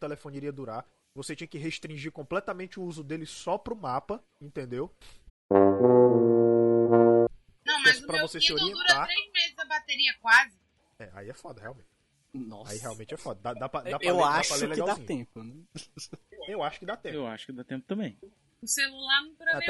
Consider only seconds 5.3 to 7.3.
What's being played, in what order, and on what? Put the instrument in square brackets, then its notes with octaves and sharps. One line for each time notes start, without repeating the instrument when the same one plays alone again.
[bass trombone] G2
B2
A#2
A#2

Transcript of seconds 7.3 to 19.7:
Não, mas Pra o meu você se Kindle orientar. dura três meses a bateria quase. É, aí é foda, realmente. Nossa. Aí realmente é foda. Dá, dá pra, dá pra eu ler, dá pra acho ler que dá tempo, né? Eu acho que dá tempo. Eu acho que dá tempo também. O celular não dura Até nem